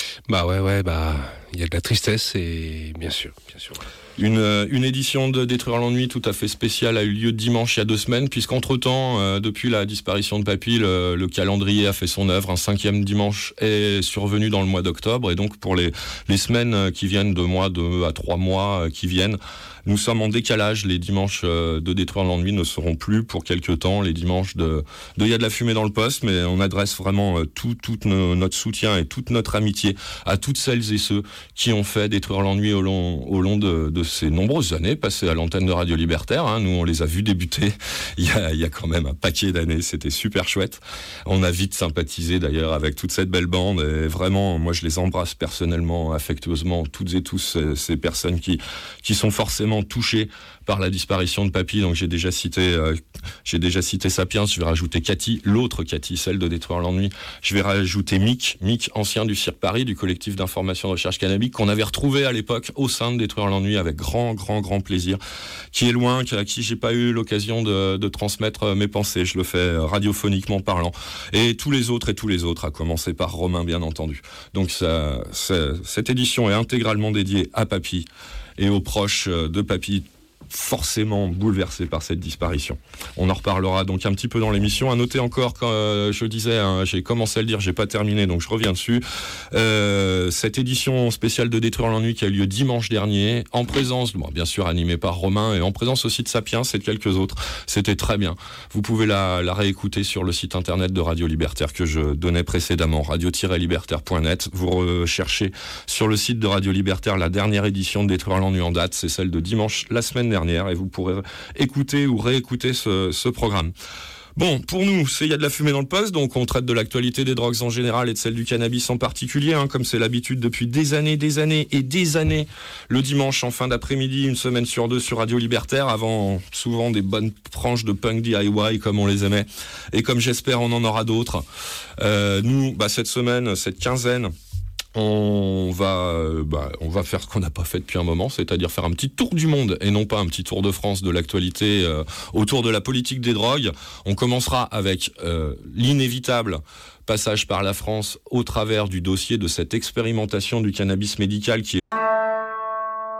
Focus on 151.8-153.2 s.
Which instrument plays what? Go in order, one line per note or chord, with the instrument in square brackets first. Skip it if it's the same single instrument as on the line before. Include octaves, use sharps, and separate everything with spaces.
[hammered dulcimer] A3 E5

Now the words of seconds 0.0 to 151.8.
Bah ouais, ouais, bah il y a de la tristesse et bien sûr, bien sûr. Une, euh, une édition de Détruire l'ennui tout à fait spéciale a eu lieu dimanche il y a deux semaines, puisqu'entre-temps, euh, depuis la disparition de Papy, le, le calendrier a fait son œuvre. Un cinquième dimanche est survenu dans le mois d'octobre, et donc pour les, les semaines euh, qui viennent, de mois, deux à trois mois euh, qui viennent, nous sommes en décalage. Les dimanches euh, de Détruire l'ennui ne seront plus pour quelques temps les dimanches de Il y a de la fumée dans le poste, mais on adresse vraiment euh, tout, tout notre soutien et toute notre amitié à toutes celles et ceux qui ont fait détruire l'ennui au long, au long de, de ces nombreuses années passées à l'antenne de Radio Libertaire. hein. Nous, on les a vus débuter il y a, il y a quand même un paquet d'années. C'était super chouette. On a vite sympathisé d'ailleurs avec toute cette belle bande et vraiment, moi, je les embrasse personnellement, affectueusement, toutes et tous ces, ces personnes qui, qui sont forcément touchées par la disparition de Papy. Donc, j'ai déjà cité, euh, j'ai déjà cité Sapiens. Je vais rajouter Cathy, l'autre Cathy, celle de détruire l'ennui. Je vais rajouter Mick, Mick, ancien du Cirque Paris, du collectif d'information de recherche cannabique, qu'on avait retrouvé à l'époque au sein de Détruire l'ennui avec grand, grand, grand plaisir, qui est loin, à qui j'ai pas eu l'occasion de, de transmettre euh, mes pensées. Je le fais euh, radiophoniquement parlant. Et tous les autres et tous les autres, à commencer par Romain, bien entendu. Donc, ça, cette édition est intégralement dédiée à Papy et aux proches euh, de Papy forcément bouleversés par cette disparition. On en reparlera donc un petit peu dans l'émission. À noter encore, euh, je disais, hein, j'ai commencé à le dire, j'ai pas terminé, donc je reviens dessus. Euh, cette édition spéciale de Détruire l'ennui qui a eu lieu dimanche dernier, en présence, bon, bien sûr animée par Romain, et en présence aussi de Sapiens et de quelques autres. C'était très bien. Vous pouvez la réécouter sur le site internet de Radio Libertaire que je donnais précédemment, radio-libertaire.net. Vous recherchez sur le site de Radio Libertaire la dernière édition de Détruire l'ennui en date, c'est celle de dimanche la semaine dernière, et vous pourrez écouter ou réécouter ce, programme. Bon, pour nous, c'est il y a de la fumée dans le poste, donc on traite de l'actualité des drogues en général et de celle du cannabis en particulier, hein, comme c'est l'habitude depuis des années, des années et des années. Le dimanche en fin d'après-midi, une semaine sur deux sur Radio Libertaire, avant souvent des bonnes tranches de punk DIY comme on les aimait, et comme j'espère on en aura d'autres. Euh, nous, bah, cette semaine, cette quinzaine, on va, euh, bah, on va faire ce qu'on n'a pas fait depuis un moment, c'est-à-dire faire un petit tour du monde et non pas un petit tour de France de l'actualité euh, autour de la politique des drogues. On commencera avec euh, l'inévitable passage par la France au travers du dossier de cette expérimentation du cannabis médical qui